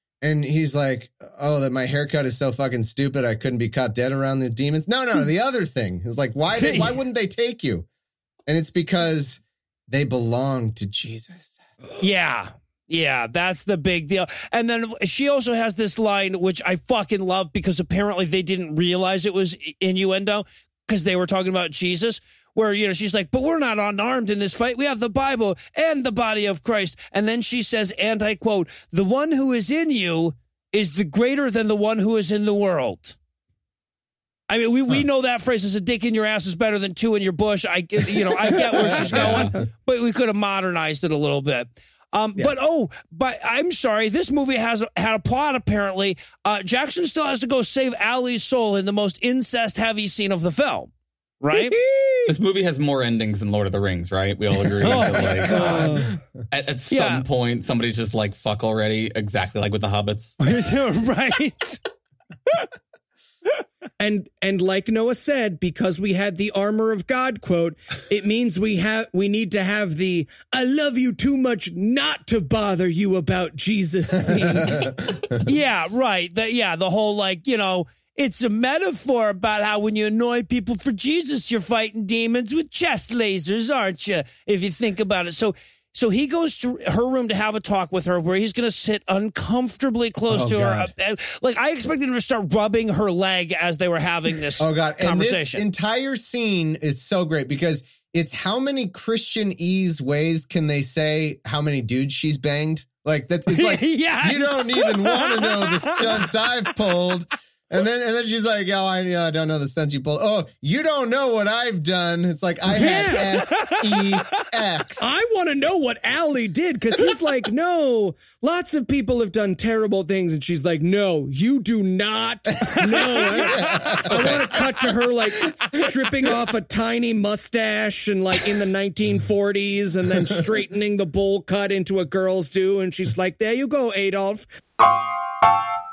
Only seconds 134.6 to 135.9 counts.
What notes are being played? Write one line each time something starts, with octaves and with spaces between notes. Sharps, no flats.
F5 G5 C6 C#6 D#6
F5 G5 A5 C#6 E6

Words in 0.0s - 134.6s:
And he's like, oh, that my haircut is so fucking stupid. I couldn't be caught dead around the demons. No, no, the other thing is like, why, they, why wouldn't they take you? And it's because they belong to Jesus. Yeah. Yeah, that's the big deal. And then she also has this line, which I fucking love because apparently they didn't realize it was innuendo because they were talking about Jesus. Where, you know, she's like, but we're not unarmed in this fight. We have the Bible and the body of Christ. And then she says, and I quote, the one who is in you is the greater than the one who is in the world. I mean, we, we know that phrase is a dick in your ass is better than two in your bush. I you know, I get where she's going, but we could have modernized it a little bit. Um, but oh, but I'm sorry, this movie has had a plot apparently. Uh, Jackson still has to go save Allie's soul in the most incest heavy scene of the film, right? this movie has more endings than Lord of the Rings, right? We all agree. Oh like, uh, God. At, at some Yeah. point, somebody's just like fuck already, exactly like with the hobbits. right. And and like Noah said, because we had the armor of God quote, it means we have we need to have the I love you too much not to bother you about Jesus scene. yeah, right. The, yeah, the whole like, you know, it's a metaphor about how when you annoy people for Jesus, you're fighting demons with chest lasers, aren't you? If you think about it. So, so he goes to her room to have a talk with her where he's going to sit uncomfortably close Oh, to God. her. Like I expected him to start rubbing her leg as they were having this Oh god! And this conversation. entire scene is so great because it's how many Christian ease ways can they say how many dudes she's banged? Like that's it's like Yes. you don't even want to know the stunts I've pulled. And then and then she's like, "Oh, I, yeah, I don't know the sense you pulled. Oh, you don't know what I've done. It's like I had S E X. I want to know what Allie did because he's like, no, lots of people have done terrible things. And she's like, no, you do not. No, I, I want to cut to her like stripping off a tiny mustache and like in the 1940s and then straightening the bowl cut into a girl's do. And she's like, there you go, Adolf.